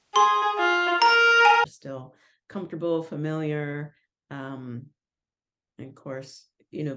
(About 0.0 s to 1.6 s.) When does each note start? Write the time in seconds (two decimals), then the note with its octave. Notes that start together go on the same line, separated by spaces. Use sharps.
0.15 G#4 C6
0.58 F4
1.02 A#4 A#5
1.45 G#5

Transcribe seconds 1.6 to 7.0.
still comfortable, familiar. Um, and of course, you know,